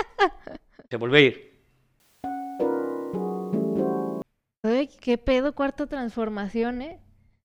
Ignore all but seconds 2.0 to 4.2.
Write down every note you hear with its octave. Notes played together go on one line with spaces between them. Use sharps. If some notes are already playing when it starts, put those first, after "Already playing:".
C#4 F#5
C#4 D#4 F4 A#4 B4 D5
F#3 F#4 G#4
E3 G3 A3 C#4 E4
G3 C#4 E4 F#4 C5